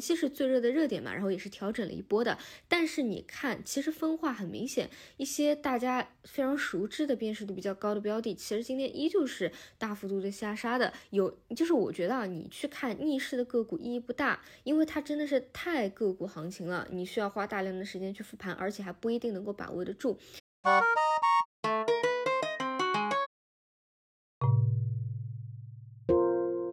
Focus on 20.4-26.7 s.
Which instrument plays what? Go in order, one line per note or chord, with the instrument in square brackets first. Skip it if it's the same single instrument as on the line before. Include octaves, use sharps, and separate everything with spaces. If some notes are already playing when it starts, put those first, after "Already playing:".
[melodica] G3 F#5 C#6
A#4
D#5 A#5
A#5 C#6
[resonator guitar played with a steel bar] A3
A#4
B4
C5
D#5
C4
F#4
G#3
C#5
[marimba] A2 C3
[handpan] F4 A#4 C5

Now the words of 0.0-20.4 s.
期是最热的热点嘛，然后也是调整了一波的。但是你看，其实分化很明显，一些大家非常熟知的辨识度比较高的标的，其实今天依旧是大幅度的下杀的。有，就是我觉得啊，你去看逆势的个股意义不大，因为它真的是太个股行情了，你需要花大量的时间去复盘，而且还不一定能够把握得住。